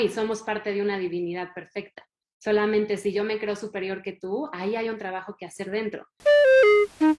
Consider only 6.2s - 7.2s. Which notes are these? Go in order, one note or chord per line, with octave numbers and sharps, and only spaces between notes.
D5
C5
G#4
D#4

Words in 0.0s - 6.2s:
Y somos parte de una divinidad perfecta. Solamente si yo me creo superior que tú, ahí hay un trabajo que hacer dentro.